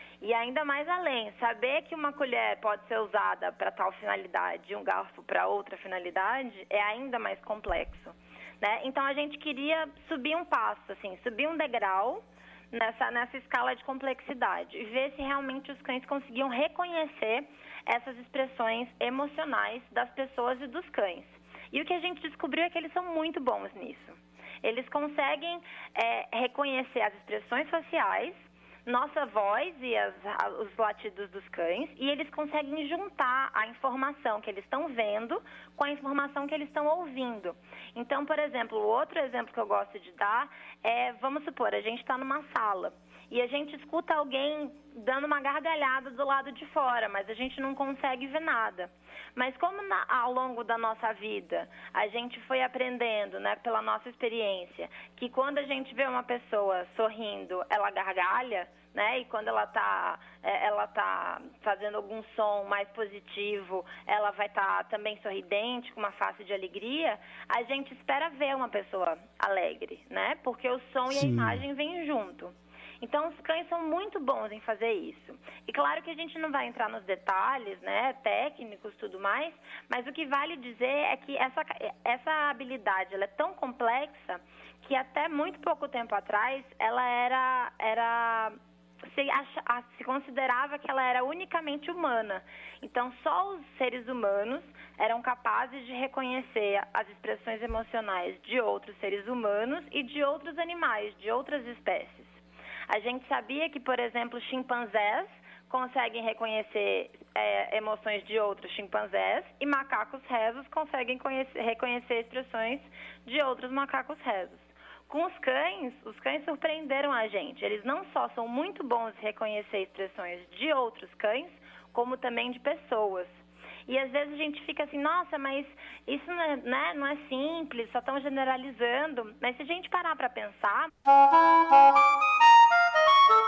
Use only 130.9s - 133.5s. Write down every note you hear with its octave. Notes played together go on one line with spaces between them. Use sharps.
C#4
E4
C#4
D6
D#6
A#5
F5
D#5
C#6
A4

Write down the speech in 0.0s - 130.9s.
E ainda mais além, saber que uma colher pode ser usada para tal finalidade e um garfo para outra finalidade é ainda mais complexo. Né? Então a gente queria subir um passo, assim, subir um degrau nessa, nessa escala de complexidade ver se realmente os cães conseguiam reconhecer essas expressões emocionais das pessoas e dos cães. E o que a gente descobriu é que eles são muito bons nisso. Eles conseguem é, reconhecer as expressões faciais, nossa voz e as- os latidos dos cães, e eles conseguem juntar a informação que eles estão vendo com a informação que eles estão ouvindo. Então, por exemplo, outro exemplo que eu gosto de dar é, vamos supor, a gente está numa sala e a gente escuta alguém dando uma gargalhada do lado de fora, mas a gente não consegue ver nada. Mas como na- ao longo da nossa vida a gente foi aprendendo, né, pela nossa experiência, que quando a gente vê uma pessoa sorrindo, ela gargalha, né, e quando ela está ela tá fazendo algum som mais positivo, ela vai estar também sorridente, com uma face de alegria, a gente espera ver uma pessoa alegre, né? Porque o som e a Sim. imagem vêm junto. Então, os cães são muito bons em fazer isso. E claro que a gente não vai entrar nos detalhes, né, técnicos, tudo mais, mas o que vale dizer é que essa, essa habilidade ela é tão complexa que até muito pouco tempo atrás ela era, era se, se considerava que ela era unicamente humana. Então, só os seres humanos eram capazes de reconhecer as expressões emocionais de outros seres humanos e de outros animais, de outras espécies. A gente sabia que, por exemplo, chimpanzés conseguem reconhecer é, emoções de outros chimpanzés e macacos rezos conseguem conhecer- reconhecer expressões de outros macacos rezos. Com os cães, os cães surpreenderam a gente. Eles não só são muito bons em reconhecer expressões de outros cães, como também de pessoas. E às vezes a gente fica assim, nossa, mas isso não é, né, não é simples, só estão generalizando. Mas se a gente parar para pensar,